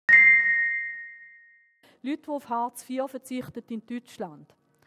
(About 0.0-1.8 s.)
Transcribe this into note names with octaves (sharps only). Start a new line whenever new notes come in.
A#6 C7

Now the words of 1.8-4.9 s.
Leute, die auf Hartz IV verzichten in Deutschland.